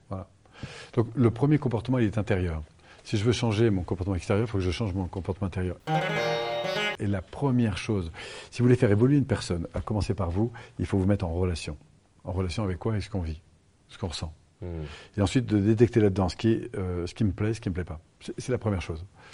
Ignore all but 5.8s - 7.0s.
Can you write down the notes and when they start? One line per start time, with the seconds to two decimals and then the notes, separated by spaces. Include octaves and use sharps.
5.87 D#3
5.94 F3
6.01 F#3
6.09 G#3
6.16 A#2 A#3
6.64 F#3
6.76 G#3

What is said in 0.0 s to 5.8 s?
Voilà. Donc, le premier comportement, il est intérieur. Si je veux changer mon comportement extérieur, il faut que je change mon comportement intérieur.